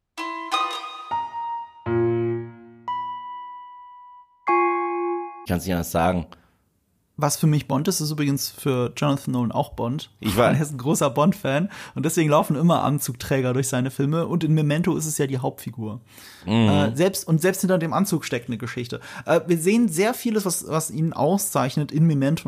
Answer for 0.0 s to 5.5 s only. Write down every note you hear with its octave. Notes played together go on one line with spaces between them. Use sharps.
E4 C6
F4 G4 B4 D#6
G5 A#5 D#6
A#5
A#2
B5
F4 G#5 C#6 C7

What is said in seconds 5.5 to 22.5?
kann es nicht anders sagen. Was für mich Bond ist, ist übrigens für Jonathan Nolan auch Bond. Ich weiß. Er ist ein großer Bond-Fan und deswegen laufen immer Anzugträger durch seine Filme und in Memento ist es ja die Hauptfigur. Mhm. Äh, selbst, und selbst hinter dem Anzug steckt eine Geschichte. Äh, wir sehen sehr vieles, was, was ihn auszeichnet, in Memento